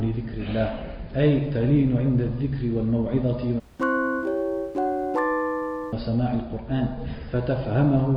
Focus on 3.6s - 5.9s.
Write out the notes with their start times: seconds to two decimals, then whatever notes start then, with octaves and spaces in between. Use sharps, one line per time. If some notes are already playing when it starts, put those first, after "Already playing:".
3.80 C4 E4 C5 C6 C#6 F#6
4.23 E4 G4 C#5
4.75 D4 F#4 C#5 F#5
5.14 D#4 B4 A5 C6 D6 A6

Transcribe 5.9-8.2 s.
وسماع القرآن فتفهمه